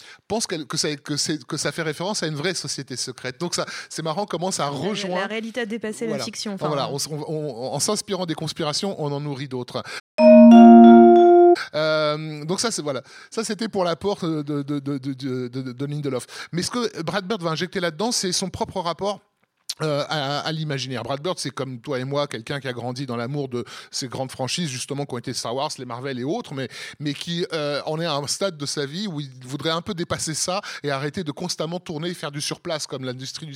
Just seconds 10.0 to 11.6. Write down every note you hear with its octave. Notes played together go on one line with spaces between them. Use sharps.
A#3 D#5
F4 F5
F4
F4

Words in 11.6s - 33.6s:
Euh, donc ça, c'est voilà, ça c'était pour l'apport de, de, de, de, de, de Lindelof. Mais ce que Brad Bird va injecter là-dedans, c'est son propre rapport euh, à, à l'imaginaire. Brad Bird, c'est comme toi et moi, quelqu'un qui a grandi dans l'amour de ces grandes franchises, justement, qui ont été Star Wars, les Marvel et autres, mais, mais qui euh, en est à un stade de sa vie où il voudrait un peu dépasser ça et arrêter de constamment tourner et faire du surplace, comme l'industrie du